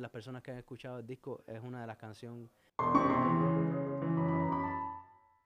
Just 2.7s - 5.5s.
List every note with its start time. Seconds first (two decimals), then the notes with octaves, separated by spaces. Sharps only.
2.79 E1 C6
2.94 C3 C#6
3.10 E2 C6
3.25 E3
3.40 C#3
3.56 G#3
3.71 C#3
3.86 C#3
4.02 E3
4.17 F#2 B5
4.28 F#2 B5
4.40 A#5
4.48 F#2 B5
4.63 A5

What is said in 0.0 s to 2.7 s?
las personas que han escuchado el disco es una de las canciones